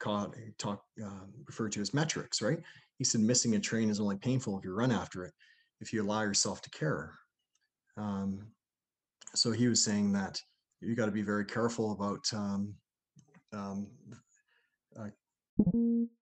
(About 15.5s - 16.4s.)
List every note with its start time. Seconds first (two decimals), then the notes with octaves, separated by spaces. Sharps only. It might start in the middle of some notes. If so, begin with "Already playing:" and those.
15.59 G#3
15.66 F3
15.74 A#3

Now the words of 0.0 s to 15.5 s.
caught, talk, um, referred to as metrics, right? He said missing a train is only painful if you run after it, if you allow yourself to care. Um, so he was saying that you got to be very careful about um, um, uh,